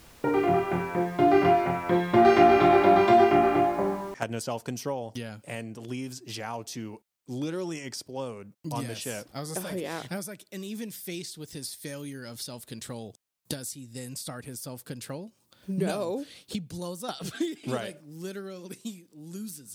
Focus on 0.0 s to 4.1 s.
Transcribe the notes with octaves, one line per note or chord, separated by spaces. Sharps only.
D3 A#4
G4
F2 F4
G4
F2
F3
D3 F4
G4
F2 F4
F2
F3
A#2 F4
G4
A#1 F4
G4
A#1 F4
G4
G3 F4
G4
A#2 F4
G4
A#1 F4
G4
A#1 F4
G3